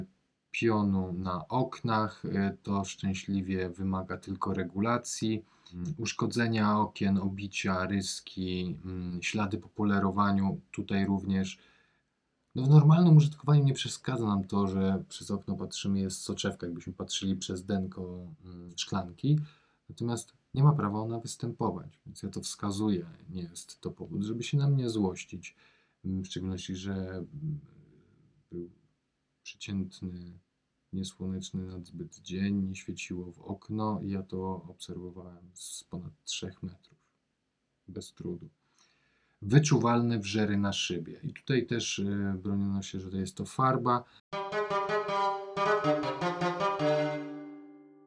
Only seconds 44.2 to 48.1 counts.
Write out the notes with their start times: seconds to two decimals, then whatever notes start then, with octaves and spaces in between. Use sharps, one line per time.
44.33 G3
44.52 G#3
44.70 G3
44.89 G#3
45.08 G3
45.57 G3
45.66 G#3
45.84 D3
46.03 C3
46.21 F3
46.41 F3
46.60 G3
46.79 D3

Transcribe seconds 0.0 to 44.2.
pionu na oknach. To szczęśliwie wymaga tylko regulacji. Mm, Uszkodzenia okien, obicia, ryski, mm, ślady po polerowaniu. Tutaj również no w normalnym użytkowaniu nie przeszkadza nam to, że przez okno patrzymy, jest soczewka, jakbyśmy patrzyli przez denko mm, szklanki. Natomiast nie ma prawa ona występować, więc ja to wskazuję. Nie jest to powód, żeby się na mnie złościć. W szczególności, że mm, był przeciętny, niesłoneczny nadzbyt dzień, nie świeciło w okno i ja to obserwowałem z ponad 3 metrów. Bez trudu. Wyczuwalne wrzery na szybie. I tutaj też y, broniono się, że to jest to farba.